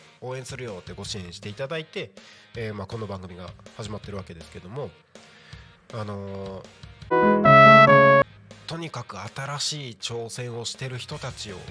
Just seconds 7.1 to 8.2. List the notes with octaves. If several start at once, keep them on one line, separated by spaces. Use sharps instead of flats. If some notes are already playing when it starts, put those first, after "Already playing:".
Already playing: E3 D#4 F#4 B4
G#3
C#3 E5
A3
C#3 C#5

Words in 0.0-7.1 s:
応援するよってご支援していただいて、えー、まあこの番組が始まってるわけですけどもあのー、